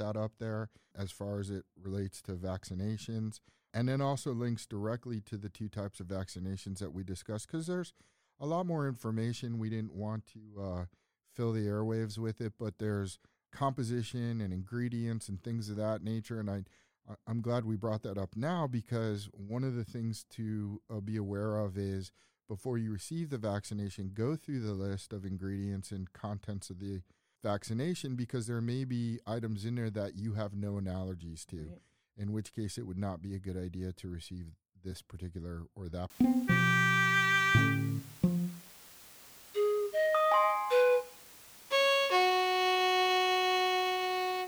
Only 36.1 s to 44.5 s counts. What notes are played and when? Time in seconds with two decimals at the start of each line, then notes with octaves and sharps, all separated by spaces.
36.20 B3 C4
36.49 B2 F3 G4
37.55 A2 D3 C#4
38.23 F3
39.55 G#4
39.93 D#5
40.15 D#6
40.32 G#5 C6
40.70 B4
41.71 C#5
42.11 F#4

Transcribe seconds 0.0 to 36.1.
that up there as far as it relates to vaccinations. And then also links directly to the two types of vaccinations that we discussed because there's a lot more information. We didn't want to uh, fill the airwaves with it but there's composition and ingredients and things of that nature. And i i'm glad we brought that up now because one of the things to uh, be aware of is before you receive the vaccination go through the list of ingredients and contents of the vaccination because there may be items in there that you have known allergies to Right. in which case it would not be a good idea to receive this particular or that